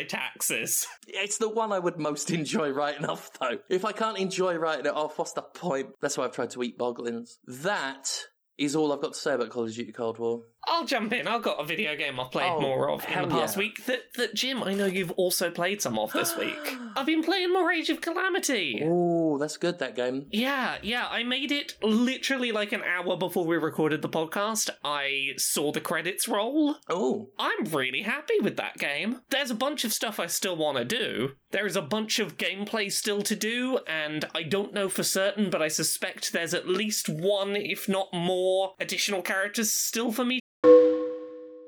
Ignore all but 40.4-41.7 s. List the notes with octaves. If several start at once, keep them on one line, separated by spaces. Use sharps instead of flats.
D#4 B4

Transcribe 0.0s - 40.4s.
taxes. It's the one I would most enjoy writing off, though. If I can't enjoy writing it off, what's the point? That's why I've tried to eat boglins. That is all I've got to say about Call of Duty Cold War. I'll jump in. I've got a video game I've played Oh, more of in the past yeah. week that, that Jim, I know you've also played some of this week. I've been playing more Age of Calamity. Oh, that's good, that game. Yeah, yeah, I made it literally like an hour before we recorded the podcast. I saw the credits roll. Oh, I'm really happy with that game. There's a bunch of stuff I still want to do. There is a bunch of gameplay still to do, and I don't know for certain, but I suspect there's at least one, if not more, additional characters still for me